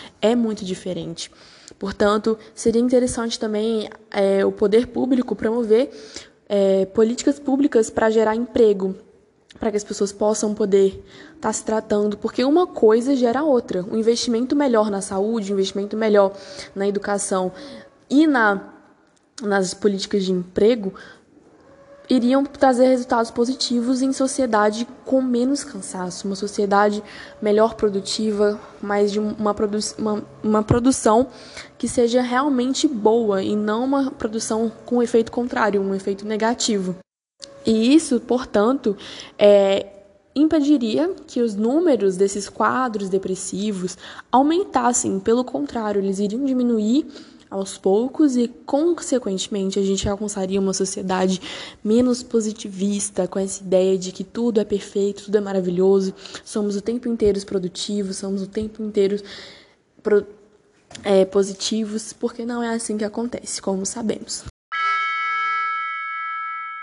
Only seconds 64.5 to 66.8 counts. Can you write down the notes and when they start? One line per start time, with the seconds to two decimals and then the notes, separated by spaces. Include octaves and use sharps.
64.72 E6 G#6 B6 C#7 G7